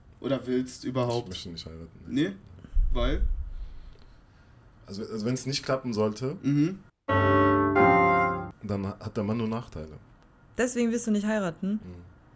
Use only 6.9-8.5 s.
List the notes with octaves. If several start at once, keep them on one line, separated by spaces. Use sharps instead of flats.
C#2 G2 A3 C#4
F3 C4 C#4 G4 F5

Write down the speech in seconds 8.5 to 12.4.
dann hat der Mann nur Nachteile. Deswegen willst du nicht heiraten?